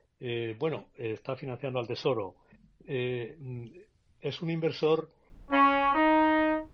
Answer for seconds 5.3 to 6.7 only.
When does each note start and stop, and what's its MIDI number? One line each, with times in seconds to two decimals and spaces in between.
5.51 5.94 61
5.95 6.57 63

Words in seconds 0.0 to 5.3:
Eh, bueno, está financiando al Tesoro. es un inversor